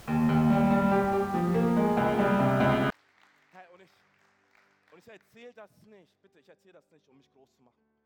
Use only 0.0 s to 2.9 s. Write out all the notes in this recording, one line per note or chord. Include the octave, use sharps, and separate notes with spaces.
D#2
D#2
G3
G3
G4
G4
F3
A#3
G#3
C#2
G3
C3
C#2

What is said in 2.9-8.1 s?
Hey, und ich, und ich erzähle das nicht, bitte, ich erzähle das nicht, um mich groß zu machen.